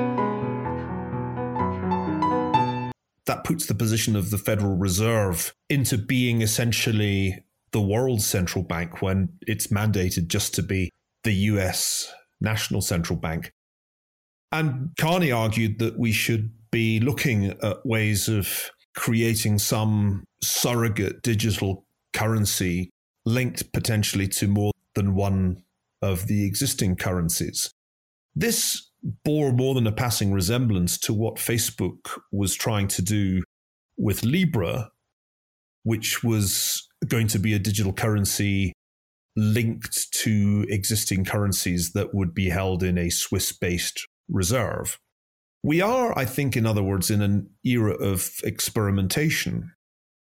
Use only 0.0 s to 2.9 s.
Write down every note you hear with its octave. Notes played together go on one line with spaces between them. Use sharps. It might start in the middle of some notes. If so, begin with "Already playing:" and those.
Already playing: B2 B3 C#4
G#3 B5
B2
E2 A5
F#3
B2
B3
A5
F#2 B5
F#3
A5
D#3
B5
B3
B2 A5